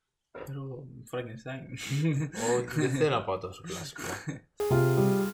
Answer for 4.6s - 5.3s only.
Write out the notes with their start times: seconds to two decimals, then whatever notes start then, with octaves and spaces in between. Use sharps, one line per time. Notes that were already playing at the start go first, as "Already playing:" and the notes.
Already playing: G#4
4.70 C3 F4
4.97 G3